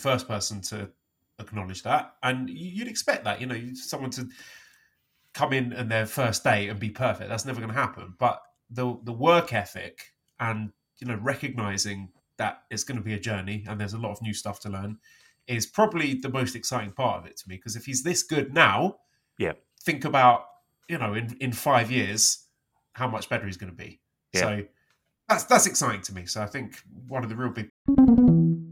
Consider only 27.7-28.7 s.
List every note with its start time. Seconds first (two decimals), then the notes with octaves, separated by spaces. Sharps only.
27.88 C#4
27.98 C4
28.08 A#3
28.18 B3
28.28 E3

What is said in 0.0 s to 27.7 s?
first person to acknowledge that, and you'd expect that. You know, someone to come in and their first day and be perfect. That's never going to happen. But the the work ethic and you know recognizing that it's going to be a journey and there's a lot of new stuff to learn is probably the most exciting part of it to me. Because if he's this good now, Yeah. think about you know in in five years how much better he's going to be. Yeah. So that's that's exciting to me. So I think one of the real big